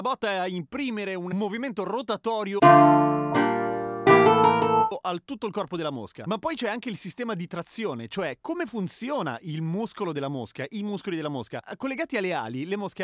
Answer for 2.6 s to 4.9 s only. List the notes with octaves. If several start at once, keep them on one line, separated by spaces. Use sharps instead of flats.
D3 F3 A3 F4
A#2 G3 A#3 D4
A2 E3 A#3 G4
A4
A#4
A4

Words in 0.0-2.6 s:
botta e a imprimere un movimento rotatorio